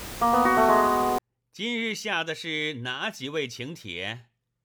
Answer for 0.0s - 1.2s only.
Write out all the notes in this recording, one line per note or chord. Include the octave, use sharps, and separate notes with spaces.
A#3
B3
F#4
A3
G#3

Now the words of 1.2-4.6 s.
今日下的是哪几位请帖？